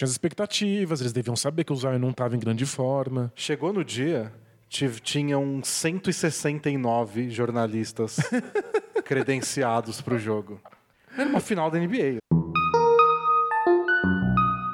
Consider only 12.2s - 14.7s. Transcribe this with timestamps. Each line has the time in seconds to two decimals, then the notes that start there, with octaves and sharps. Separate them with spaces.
12.31 E2
12.55 D#6
12.74 A#4
12.99 D#6
13.51 A5
13.67 F4
13.88 F#6
14.04 F#2
14.22 B1
14.37 D#6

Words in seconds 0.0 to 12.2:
as expectativas, eles deviam saber que o Zion não estava em grande forma. Chegou no dia, tinham 169 jornalistas credenciados para o jogo. Era uma final da NBA,